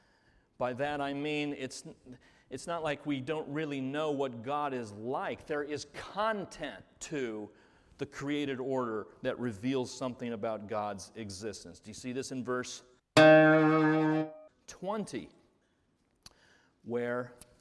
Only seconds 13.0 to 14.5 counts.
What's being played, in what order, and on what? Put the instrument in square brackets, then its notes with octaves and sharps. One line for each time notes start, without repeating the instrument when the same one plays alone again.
[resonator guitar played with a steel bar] D#3